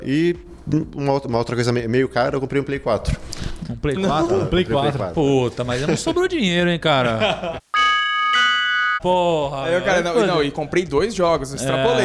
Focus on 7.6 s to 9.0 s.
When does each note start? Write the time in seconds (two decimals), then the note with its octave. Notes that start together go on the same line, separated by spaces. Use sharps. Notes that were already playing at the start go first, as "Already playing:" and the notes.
7.74 D#6 G#6 C#7 F#7
8.33 F#6 B6 F#7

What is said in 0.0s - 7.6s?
E uma, outra- uma outra coisa me- meio cara, eu comprei um Play 4. Um Play 4? Play Comprei 4. Puta, mas não sobrou dinheiro, hein, cara?